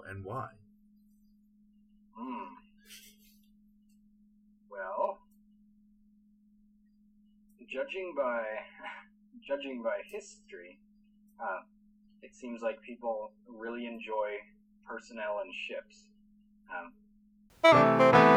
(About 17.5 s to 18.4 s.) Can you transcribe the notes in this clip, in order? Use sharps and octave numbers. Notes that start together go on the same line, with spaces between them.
E4
C3 E3 A3 D4
C4
C3 E3 A3 B3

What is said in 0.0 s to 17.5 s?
and why? Judging by judging by history, uh, it seems like people really enjoy personnel and ships. Um,